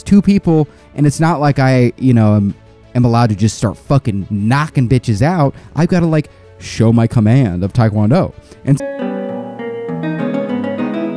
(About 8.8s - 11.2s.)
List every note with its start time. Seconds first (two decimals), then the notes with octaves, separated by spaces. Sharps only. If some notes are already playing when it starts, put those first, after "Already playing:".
Already playing: C#4
8.99 G3 B3
9.29 A#2
9.59 A#3
9.88 E2
10.03 D#4
10.19 C#3 G#3 B3 C#4
10.34 C#4
10.49 G#2 B3
10.64 C#4
10.78 D#3 G#3 B3 D#4
10.94 E4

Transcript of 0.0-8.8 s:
two people, and it's not like I, you know, am, am allowed to just start fucking knocking bitches out. I've got to like show my command of Taekwondo. And